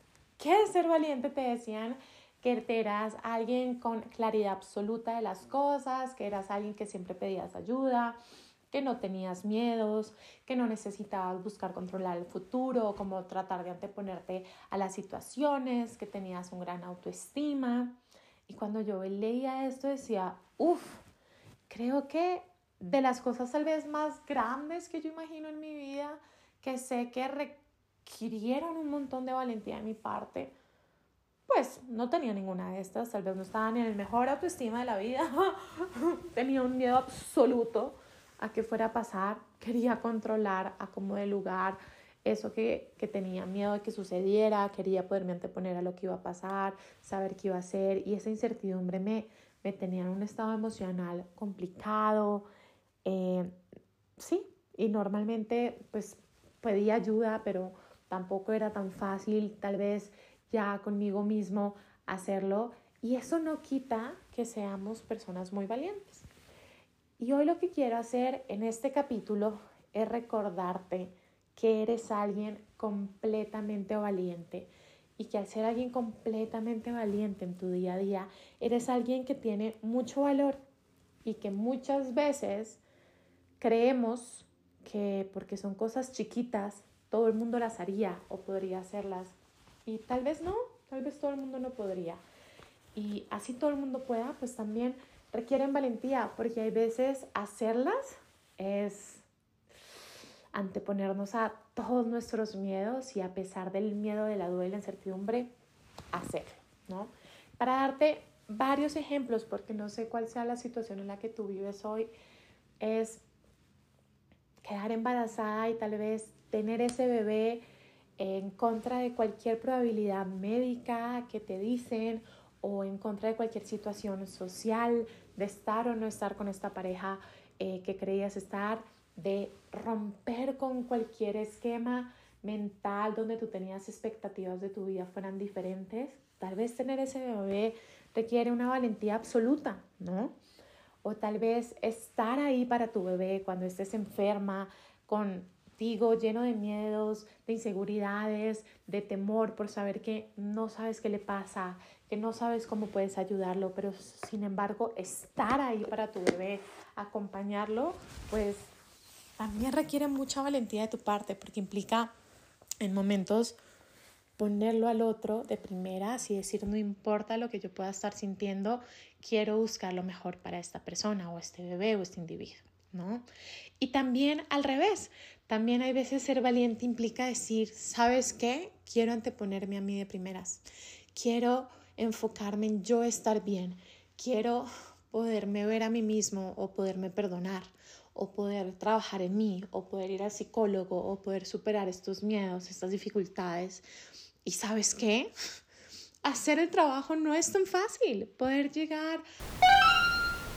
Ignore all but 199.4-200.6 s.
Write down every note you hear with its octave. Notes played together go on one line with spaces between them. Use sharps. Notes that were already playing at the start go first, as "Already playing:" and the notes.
F#5
G5
G6
E6
F6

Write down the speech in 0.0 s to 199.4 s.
qué es ser valiente te decían que eras alguien con claridad absoluta de las cosas, que eras alguien que siempre pedías ayuda, que no tenías miedos, que no necesitabas buscar controlar el futuro, como tratar de anteponerte a las situaciones, que tenías un gran autoestima. Y cuando yo leía esto decía, uff, creo que de las cosas tal vez más grandes que yo imagino en mi vida, que sé que requirieron un montón de valentía de mi parte, pues no tenía ninguna de estas, tal vez no estaba ni en el mejor autoestima de la vida, tenía un miedo absoluto a que fuera a pasar, quería controlar a como de lugar eso que, que, tenía miedo de que sucediera, quería poderme anteponer a lo que iba a pasar, saber qué iba a hacer y esa incertidumbre me, me tenía en un estado emocional complicado. Eh, sí, y normalmente pues pedía ayuda, pero tampoco era tan fácil tal vez ya conmigo mismo hacerlo y eso no quita que seamos personas muy valientes. Y hoy lo que quiero hacer en este capítulo es recordarte que eres alguien completamente valiente y que al ser alguien completamente valiente en tu día a día, eres alguien que tiene mucho valor y que muchas veces creemos que porque son cosas chiquitas, todo el mundo las haría o podría hacerlas. Y tal vez no, tal vez todo el mundo no podría. Y así todo el mundo pueda, pues también requieren valentía, porque hay veces hacerlas es anteponernos a todos nuestros miedos y a pesar del miedo, de la duda y la incertidumbre, hacerlo, ¿no? Para darte varios ejemplos, porque no sé cuál sea la situación en la que tú vives hoy, es quedar embarazada y tal vez tener ese bebé en contra de cualquier probabilidad médica que te dicen o en contra de cualquier situación social, de estar o no estar con esta pareja eh, que creías estar, de romper con cualquier esquema mental donde tú tenías expectativas de tu vida fueran diferentes. Tal vez tener ese bebé requiere una valentía absoluta, ¿no? O tal vez estar ahí para tu bebé cuando estés enferma, con digo, lleno de miedos, de inseguridades, de temor por saber que no sabes qué le pasa, que no sabes cómo puedes ayudarlo, pero sin embargo estar ahí para tu bebé, acompañarlo, pues también requiere mucha valentía de tu parte porque implica en momentos ponerlo al otro de primeras y decir no importa lo que yo pueda estar sintiendo, quiero buscar lo mejor para esta persona o este bebé o este individuo. Y también al revés, también hay veces ser valiente implica decir, ¿sabes qué? Quiero anteponerme a mí de primeras, quiero enfocarme en yo estar bien, quiero poderme ver a mí mismo o poderme perdonar o poder trabajar en mí o poder ir al psicólogo o poder superar estos miedos, estas dificultades. ¿Y sabes qué? Hacer el trabajo no es tan fácil. Poder llegar